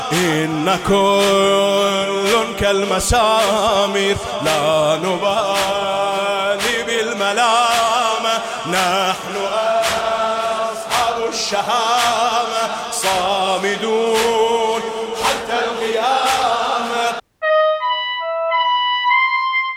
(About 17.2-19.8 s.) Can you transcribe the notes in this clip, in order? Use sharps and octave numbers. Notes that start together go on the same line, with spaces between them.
D#5
B5
E5
B5
C6